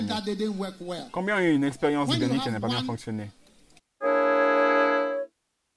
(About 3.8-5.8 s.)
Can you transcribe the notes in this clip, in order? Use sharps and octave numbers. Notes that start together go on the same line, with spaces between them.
A#3 D4 E4 G#4 C#5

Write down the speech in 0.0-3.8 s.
experiment that didn't work well? Combien ont eu une expérience bionique qui have n'a pas bien fonctionné?